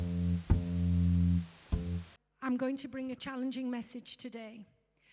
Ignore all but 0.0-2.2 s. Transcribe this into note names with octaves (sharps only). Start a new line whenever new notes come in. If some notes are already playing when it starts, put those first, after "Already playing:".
Already playing: F2
F2
F2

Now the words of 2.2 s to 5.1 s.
I'm going to bring a challenging message today.